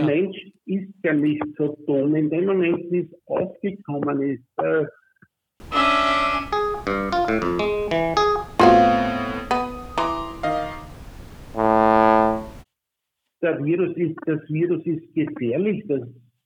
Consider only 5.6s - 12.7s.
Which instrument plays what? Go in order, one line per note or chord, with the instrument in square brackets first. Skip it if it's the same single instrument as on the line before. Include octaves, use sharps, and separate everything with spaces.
[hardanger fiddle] C#4 D4 [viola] E5
[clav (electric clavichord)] G#4
G2
F4
A2
F2
G#3
E3
G#4
[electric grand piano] A2 B3 C4 [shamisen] F4 F#4 F5
[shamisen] B3 [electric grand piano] D#6
[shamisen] E3 [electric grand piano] A#5 C6 D6
[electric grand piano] D#3 D#5 F5
[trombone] A2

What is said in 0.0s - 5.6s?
Mensch ist ja nicht so dumm. In dem Moment, wie es aufgekommen ist, äh,